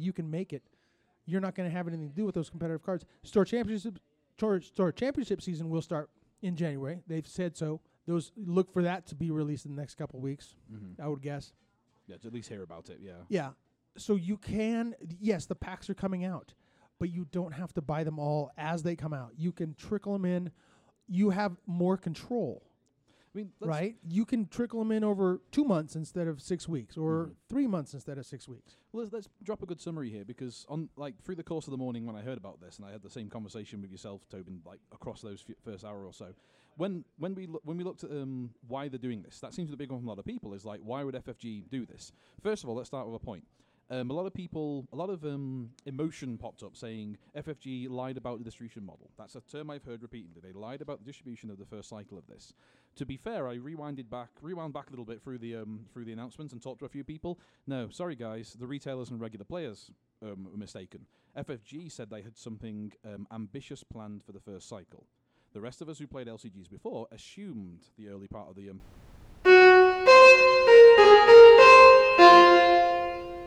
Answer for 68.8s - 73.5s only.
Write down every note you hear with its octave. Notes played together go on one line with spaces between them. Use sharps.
F#4
C5
A#4
G#4
A#4
C5
F4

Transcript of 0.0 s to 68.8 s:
you can make it, you're not going to have anything to do with those competitive cards. Store championship, store, store championship season will start in January. They've said so. Those look for that to be released in the next couple of weeks. Mhm. I would guess. Yeah, to at least hear about it. Yeah. Yeah. So you can, yes, the packs are coming out, but you don't have to buy them all as they come out. You can trickle them in. You have more control, I mean, right? You can trickle them in over two months instead of six weeks, or Mhm. three months instead of six weeks. Well, let's, let's drop a good summary here because on like through the course of the morning when I heard about this and I had the same conversation with yourself, Tobin, like across those f- first hour or so. When when we lo- when we looked at um, why they're doing this, that seems to be the big one from a lot of people. Is like why would FFG do this? First of all, let's start with a point. Um, a lot of people, a lot of um, emotion popped up saying FFG lied about the distribution model. That's a term I've heard repeatedly. They lied about the distribution of the first cycle of this. To be fair, I rewinded back, rewound back a little bit through the um, through the announcements and talked to a few people. No, sorry guys, the retailers and regular players um, were mistaken. FFG said they had something um, ambitious planned for the first cycle. The rest of us who played LCGs before assumed the early part of the um,